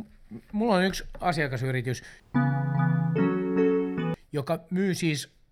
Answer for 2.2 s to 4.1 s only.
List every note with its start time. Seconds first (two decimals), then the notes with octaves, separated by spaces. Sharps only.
2.34 C#3 E3 B3
2.75 C#3 E3 B3
3.16 F#3 C#4 F#4 A4
3.56 F#3 C#4 F#4 A4
3.97 E3 B3 F#4 B4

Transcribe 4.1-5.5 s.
joka myy siis